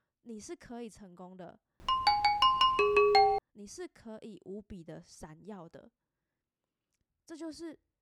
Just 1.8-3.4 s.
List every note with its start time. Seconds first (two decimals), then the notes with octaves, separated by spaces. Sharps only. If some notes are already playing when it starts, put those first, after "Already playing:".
1.89 C6
2.07 G#5
2.25 G#5
2.42 C6
2.61 C6
2.79 G#4
2.96 G#4
3.15 G5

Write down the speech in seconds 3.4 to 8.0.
你是可以无比的闪耀的，这就是